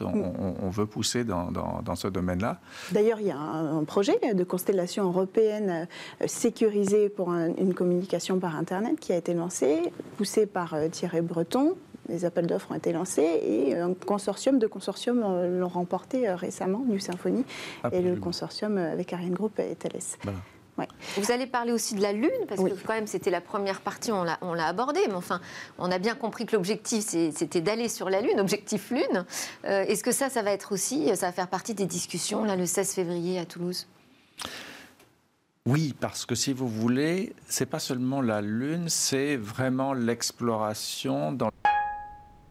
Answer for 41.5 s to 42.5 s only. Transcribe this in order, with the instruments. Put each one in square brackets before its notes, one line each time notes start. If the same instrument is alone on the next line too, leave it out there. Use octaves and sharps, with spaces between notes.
[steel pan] G#5